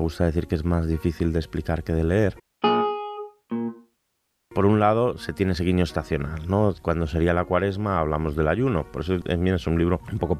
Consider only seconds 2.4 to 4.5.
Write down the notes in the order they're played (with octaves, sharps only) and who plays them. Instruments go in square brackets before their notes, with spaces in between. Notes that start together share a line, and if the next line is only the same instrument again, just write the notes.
[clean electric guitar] A#2 G#4
A#2